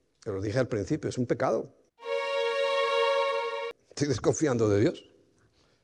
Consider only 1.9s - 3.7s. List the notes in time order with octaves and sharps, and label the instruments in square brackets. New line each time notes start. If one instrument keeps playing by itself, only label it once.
[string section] A#4 C#5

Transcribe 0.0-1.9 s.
lo dije al principio, es un pecado.